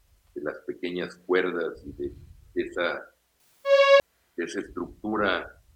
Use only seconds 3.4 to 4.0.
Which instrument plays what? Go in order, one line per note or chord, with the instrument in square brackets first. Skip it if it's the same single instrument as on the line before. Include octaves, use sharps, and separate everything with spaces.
[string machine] C#5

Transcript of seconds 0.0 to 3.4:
de las pequeñas cuerdas y de, esa,